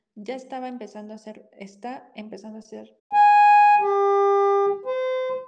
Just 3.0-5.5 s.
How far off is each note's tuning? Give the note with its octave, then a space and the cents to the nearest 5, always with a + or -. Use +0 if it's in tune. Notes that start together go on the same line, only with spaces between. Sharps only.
G#5 -5
G4 +30
C5 -30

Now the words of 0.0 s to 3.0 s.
ya estaba empezando a ser, está empezando a ser